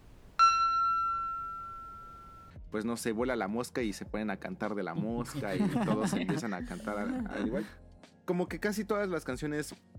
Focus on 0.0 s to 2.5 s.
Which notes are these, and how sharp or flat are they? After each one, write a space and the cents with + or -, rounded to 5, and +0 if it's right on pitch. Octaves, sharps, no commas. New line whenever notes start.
E6 +40